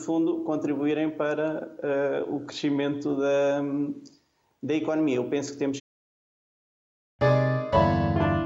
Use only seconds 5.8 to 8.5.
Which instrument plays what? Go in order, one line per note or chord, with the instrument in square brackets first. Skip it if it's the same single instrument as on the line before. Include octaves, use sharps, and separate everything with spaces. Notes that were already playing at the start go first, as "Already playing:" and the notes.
[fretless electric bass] C3 [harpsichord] D#3 G#3 [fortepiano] G#4 D5
[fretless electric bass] G1 E2 [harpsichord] A#2 D3 [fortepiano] C#5 E5 B5
[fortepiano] D4 E4 F4